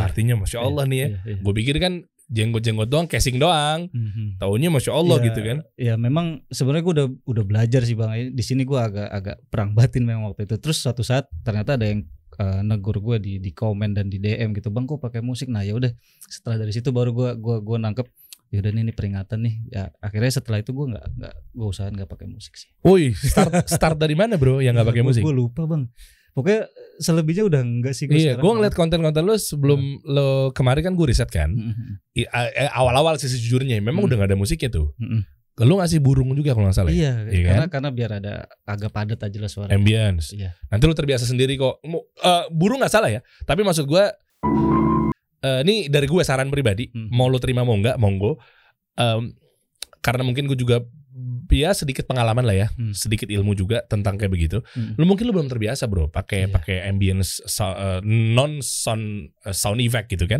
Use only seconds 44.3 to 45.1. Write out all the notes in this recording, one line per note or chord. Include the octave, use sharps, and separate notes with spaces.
D2 C#3 E3 B5
B5
C6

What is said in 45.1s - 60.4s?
eh, ini dari gue saran pribadi. Hmm. Mau lu terima mau nggak, monggo. Em, karena mungkin gue juga ya sedikit pengalaman lah ya, Hmm. sedikit ilmu juga tentang kayak begitu. Hmm. Lu mungkin lu belum terbiasa bro, pakai Iya. pakai ambience so- eh, non sound eh, sound effect gitu kan.